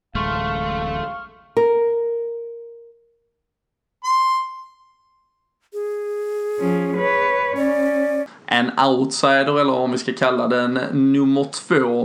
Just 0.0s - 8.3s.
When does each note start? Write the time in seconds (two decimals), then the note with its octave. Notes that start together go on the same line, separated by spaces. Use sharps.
0.15 D1 A1 G#3 A3 F5 C6 C#6 F6
1.57 A#4
4.04 C6
5.73 G#4
6.59 F3 C#4
6.97 B4 C#5
7.57 C#4 D5